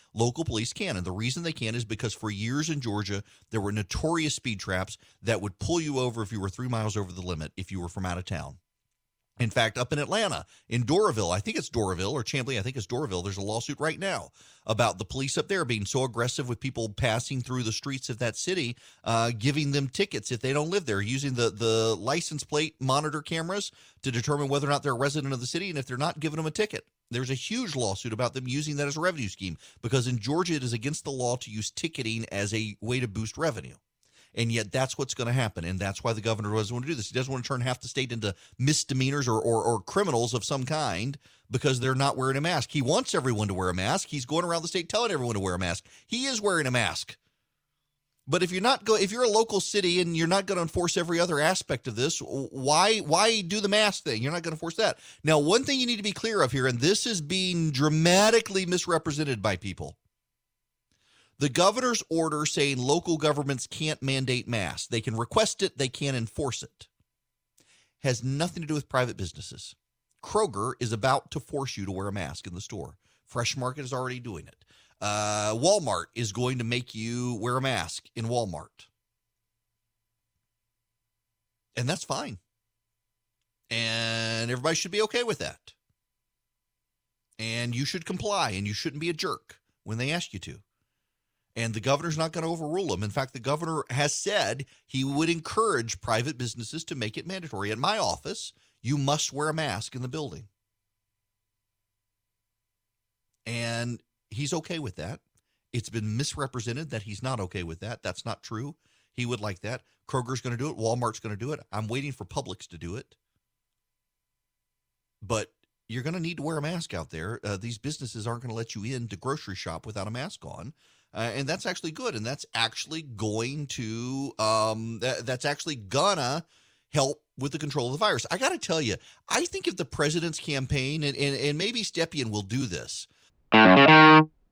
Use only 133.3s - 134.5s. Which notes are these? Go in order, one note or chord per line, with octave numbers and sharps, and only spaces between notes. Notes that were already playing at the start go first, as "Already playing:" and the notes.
A2
F#2
C#3
D#3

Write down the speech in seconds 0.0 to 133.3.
Local police can. And the reason they can is because for years in Georgia, there were notorious speed traps that would pull you over if you were three miles over the limit if you were from out of town. In fact, up in Atlanta, in Doraville, I think it's Doraville or Chamblee, I think it's Doraville, there's a lawsuit right now about the police up there being so aggressive with people passing through the streets of that city, uh, giving them tickets if they don't live there, using the, the license plate monitor cameras to determine whether or not they're a resident of the city. And if they're not, giving them a ticket. There's a huge lawsuit about them using that as a revenue scheme because in Georgia, it is against the law to use ticketing as a way to boost revenue. And yet that's what's going to happen. And that's why the governor doesn't want to do this. He doesn't want to turn half the state into misdemeanors or, or, or criminals of some kind because they're not wearing a mask. He wants everyone to wear a mask. He's going around the state telling everyone to wear a mask. He is wearing a mask. But if you're not go, if you're a local city and you're not going to enforce every other aspect of this, why why do the mask thing? You're not going to force that. Now, one thing you need to be clear of here, and this is being dramatically misrepresented by people. The governor's order saying local governments can't mandate masks. They can request it, they can't enforce it. Has nothing to do with private businesses. Kroger is about to force you to wear a mask in the store. Fresh Market is already doing it. Uh, Walmart is going to make you wear a mask in Walmart. And that's fine. And everybody should be okay with that. And you should comply and you shouldn't be a jerk when they ask you to and the governor's not going to overrule them. In fact, the governor has said he would encourage private businesses to make it mandatory. In my office, you must wear a mask in the building. And he's okay with that. It's been misrepresented that he's not okay with that. That's not true. He would like that. Kroger's going to do it. Walmart's going to do it. I'm waiting for Publix to do it. But you're going to need to wear a mask out there. Uh, these businesses aren't going to let you in to grocery shop without a mask on. Uh, and that's actually good. And that's actually going to, um, that, that's actually gonna help with the control of the virus. I got to tell you, I think if the president's campaign, and, and, and maybe Stepien will do this,